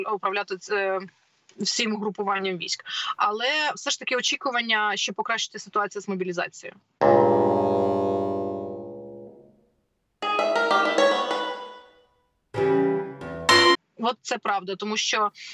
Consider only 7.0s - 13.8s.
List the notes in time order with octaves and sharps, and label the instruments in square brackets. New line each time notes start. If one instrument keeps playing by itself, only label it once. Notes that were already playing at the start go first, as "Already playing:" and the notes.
[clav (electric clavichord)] C#2 A#2 [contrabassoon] G2
[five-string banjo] G#4
E5
A#4
G4
E4
C#5
B3
B4
[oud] C#3 E3 G3
E2
[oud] B3 C#4 F4 [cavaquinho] C6 [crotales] E6 A#6 D7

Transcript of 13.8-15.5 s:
От це правда, тому що